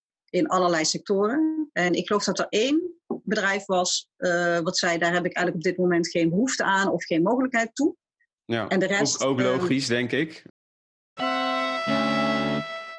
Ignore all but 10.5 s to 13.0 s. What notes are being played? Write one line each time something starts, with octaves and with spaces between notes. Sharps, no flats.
C4 E5 F#5
D2 C#4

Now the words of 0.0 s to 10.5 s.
In allerlei sectoren. En ik geloof dat er één bedrijf was wat zei, daar heb ik eigenlijk op dit moment geen behoefte aan of geen mogelijkheid toe. Ja, en de rest, ook, ook logisch, denk ik.